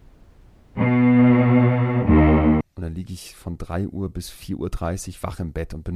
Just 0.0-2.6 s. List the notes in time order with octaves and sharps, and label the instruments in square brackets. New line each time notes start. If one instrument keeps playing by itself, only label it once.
[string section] B2
D#2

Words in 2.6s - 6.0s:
und dann liege ich von 3 Uhr bis 4.30 Uhr wach im Bett und bin